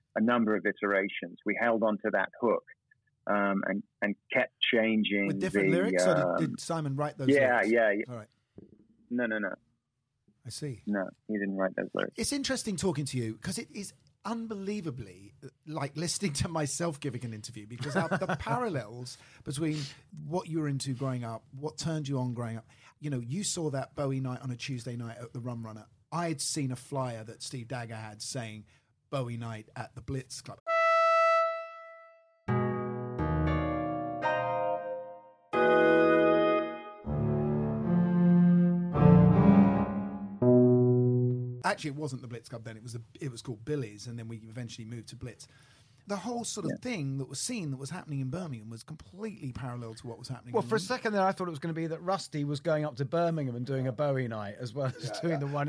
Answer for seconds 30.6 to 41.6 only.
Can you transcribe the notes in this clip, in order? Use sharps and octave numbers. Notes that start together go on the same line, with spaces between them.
E5
B2 G#3
D#2
C#5 D5 F5
C5 D#5 F5 G5 A#5
E2 A#3 F#4 G#4 B4 D#5 G#5
D2 A2
F3
F1 A#1 A#2 D3 F3
C#2 G#2 C#3 G3 G#3
B2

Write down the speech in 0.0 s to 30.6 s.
a number of iterations. We held on to that hook um, and and kept changing With different the, lyrics? or um, did, did Simon write those yeah, lyrics? yeah, yeah. All right. No, no, no, I see. no. He didn't write those lyrics. It's interesting talking to you because it is unbelievably like listening to myself giving an interview because the parallels between what you were into growing up, what turned you on growing up. You know, you saw that Bowie night on a Tuesday night at the Rum Runner. I had seen a flyer that Steve Dagger had saying Bowie night at the Blitz Club.